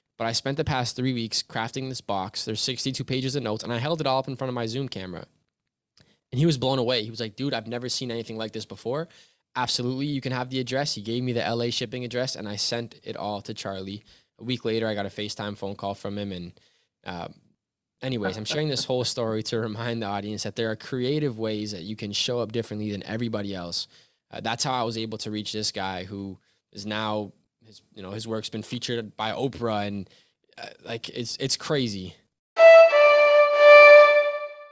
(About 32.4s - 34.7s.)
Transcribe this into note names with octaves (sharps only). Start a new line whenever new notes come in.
E5
D5
D5